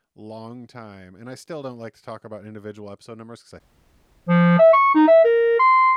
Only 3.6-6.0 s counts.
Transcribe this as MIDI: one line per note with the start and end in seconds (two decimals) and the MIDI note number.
4.29 4.55 53
4.59 4.69 76
4.73 4.93 85
4.95 5.03 63
5.08 5.24 76
5.25 5.56 70
5.59 5.94 84